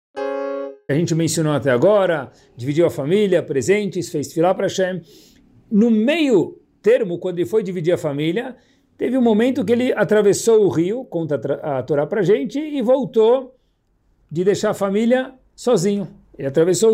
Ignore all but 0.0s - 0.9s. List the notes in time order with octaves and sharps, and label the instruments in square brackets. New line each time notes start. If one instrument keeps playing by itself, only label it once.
[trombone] C#4 [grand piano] G#4 C5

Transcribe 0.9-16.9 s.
a gente mencionou até agora, dividiu a família, presentes, fez filar para Hashem. No meio termo, quando ele foi dividir a família, teve um momento que ele atravessou o rio, conta a Torá para gente, e voltou de deixar a família sozinho. Ele atravessou